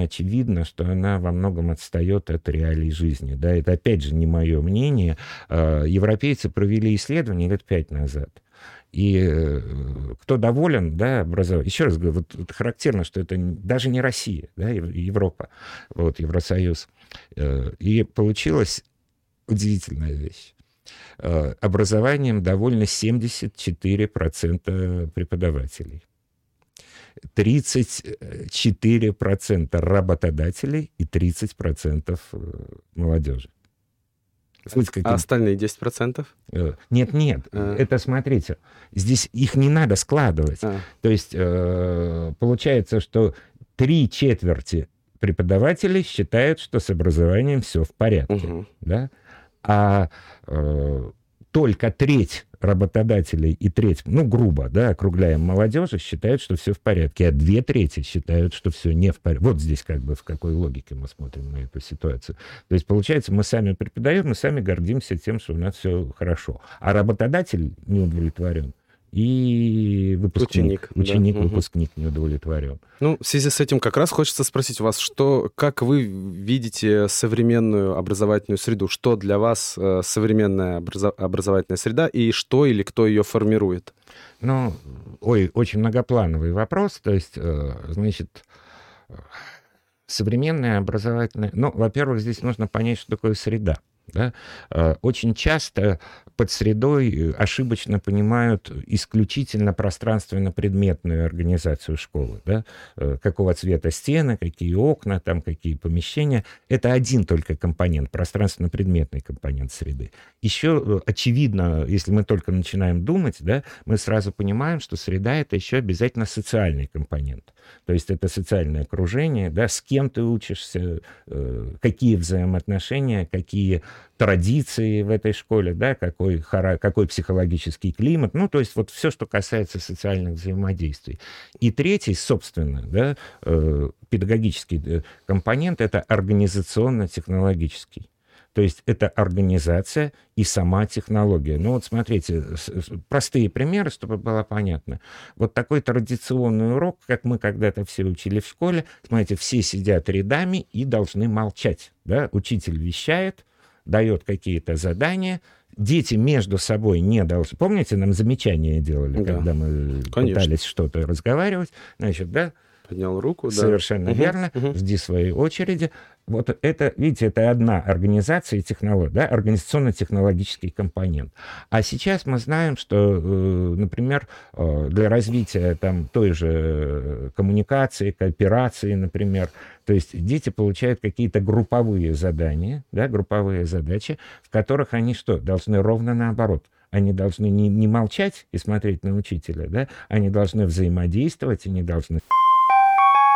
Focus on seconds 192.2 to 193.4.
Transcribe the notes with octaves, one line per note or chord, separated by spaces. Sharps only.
C6
G5
C#6
G#5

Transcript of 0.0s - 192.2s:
очевидно, что она во многом отстает от реалий жизни. Да, это опять же не мое мнение. А, европейцы провели исследование лет пять назад. И э, кто доволен, да, образованием. Еще раз говорю, вот характерно, что это даже не Россия, да, Европа, вот, Евросоюз. Э, и получилась удивительная вещь. Э, образованием довольно 74% преподавателей. 34% работодателей и 30% молодежи. Каким... А остальные 10%? Э, нет, нет. А. Это, смотрите, здесь их не надо складывать. А. То есть э, получается, что три четверти преподавателей считают, что с образованием все в порядке. Угу. Да? А э, только треть работодателей и треть, ну, грубо, да, округляем молодежи, считают, что все в порядке, а две трети считают, что все не в порядке. Вот здесь как бы в какой логике мы смотрим на эту ситуацию. То есть, получается, мы сами преподаем, мы сами гордимся тем, что у нас все хорошо. А работодатель не удовлетворен и выпускник, ученик, ученик да. выпускник угу. не удовлетворен. Ну, в связи с этим как раз хочется спросить вас, что, как вы видите современную образовательную среду? Что для вас э, современная образо- образовательная среда и что или кто ее формирует? Ну, ой, очень многоплановый вопрос. То есть, э, значит, современная образовательная... Ну, во-первых, здесь нужно понять, что такое среда. Да? Э, очень часто под средой э, ошибочно понимают исключительно пространственно-предметную организацию школы. Да? Э, какого цвета стены, какие окна, там какие помещения. Это один только компонент, пространственно-предметный компонент среды. Еще очевидно, если мы только начинаем думать, да, мы сразу понимаем, что среда— это еще обязательно социальный компонент. То есть это социальное окружение, да, с кем ты учишься, какие взаимоотношения, какие традиции в этой школе, да, какой, какой психологический климат, ну, то есть вот все, что касается социальных взаимодействий. И третий, собственно, да, э, педагогический э, компонент— это организационно-технологический. То есть это организация и сама технология. Ну вот смотрите, простые примеры, чтобы было понятно. Вот такой традиционный урок, как мы когда-то все учили в школе, смотрите, все сидят рядами и должны молчать. Да? Учитель вещает, дает какие-то задания, дети между собой не должны... Помните, нам замечания делали, да. когда мы Конечно. пытались что-то разговаривать? Значит, да, поднял руку. Совершенно да. верно. Угу. Жди своей очереди. Вот это, видите, это одна организация и технология, да, организационно-технологический компонент. А сейчас мы знаем, что, э, например, э, для развития там той же коммуникации, кооперации, например, то есть дети получают какие-то групповые задания, да, групповые задачи, в которых они что, должны ровно наоборот– они должны не, не молчать и смотреть на учителя, да, они должны взаимодействовать, они должны